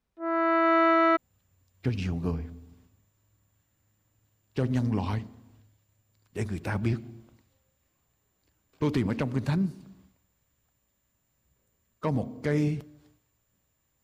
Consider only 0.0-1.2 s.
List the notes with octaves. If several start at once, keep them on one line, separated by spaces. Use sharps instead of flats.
E4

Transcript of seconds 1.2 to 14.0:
cho nhiều người, cho nhân loại để người ta biết. Tôi tìm ở trong Kinh Thánh có một cây